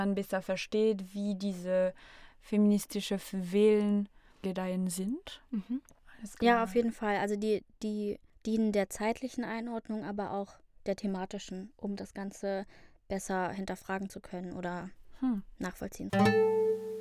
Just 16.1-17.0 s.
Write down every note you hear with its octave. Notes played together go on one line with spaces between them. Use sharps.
G3
G#3
A4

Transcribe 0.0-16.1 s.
man besser versteht, wie diese feministische Wählen gedeihen sind. Mhm. Ja, auf jeden Fall. Also die, die dienen der zeitlichen Einordnung, aber auch der thematischen, um das Ganze besser hinterfragen zu können oder hm. nachvollziehen